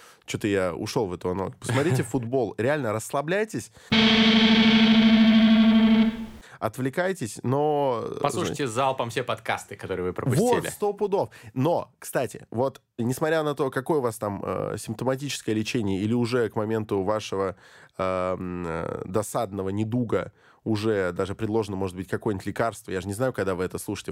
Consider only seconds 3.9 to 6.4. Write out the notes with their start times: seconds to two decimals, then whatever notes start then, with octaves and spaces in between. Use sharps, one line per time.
3.92 A3 A#3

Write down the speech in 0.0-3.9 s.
Что-то я ушел в эту аналог. Посмотрите футбол. Реально расслабляйтесь,